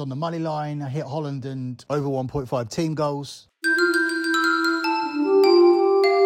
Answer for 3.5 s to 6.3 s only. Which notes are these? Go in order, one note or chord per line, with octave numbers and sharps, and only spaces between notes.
E4 G6
F4 F6
E4
G6
G6
E4 G6
E6
F6
F6
E4 A5
D4
G4
F4 G5
G4
F5